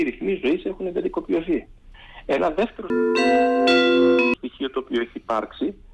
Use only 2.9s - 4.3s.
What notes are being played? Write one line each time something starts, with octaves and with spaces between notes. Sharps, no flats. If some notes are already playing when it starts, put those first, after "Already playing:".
Already playing: B3 F4 A4
C4 G4 B4 F5
C4 F4 B4
B3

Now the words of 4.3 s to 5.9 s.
στοιχείο το οποίο έχει υπάρξει